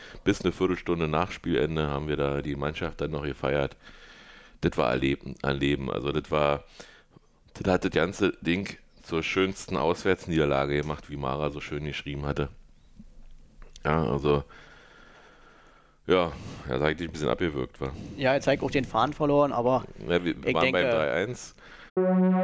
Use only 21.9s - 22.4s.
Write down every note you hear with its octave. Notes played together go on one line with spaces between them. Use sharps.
F#3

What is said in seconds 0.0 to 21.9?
Bis eine Viertelstunde nach Spielende haben wir da die Mannschaft dann noch gefeiert. Das war erleben, erleben. Also das war, das hat das ganze Ding zur schönsten Auswärtsniederlage gemacht, wie Mara so schön geschrieben hatte. Ja, also ja, er sagt, eigentlich ein bisschen abgewürgt war. Ja, jetzt zeigt auch den Faden verloren, aber Ja, wir Ich waren denke- beim 3-1.